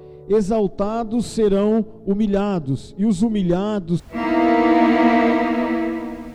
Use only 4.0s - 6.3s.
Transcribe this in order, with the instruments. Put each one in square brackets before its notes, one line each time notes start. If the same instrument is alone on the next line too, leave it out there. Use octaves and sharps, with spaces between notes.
[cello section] A#3 B3 D#4 E4